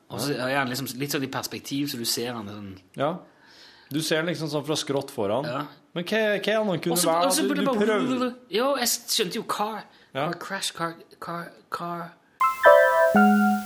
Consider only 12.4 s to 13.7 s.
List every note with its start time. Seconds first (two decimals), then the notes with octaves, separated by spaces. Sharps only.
12.41 C6 E6
12.63 C5 D5 E5 B5 G6 A6
13.15 G#3 F#5 F6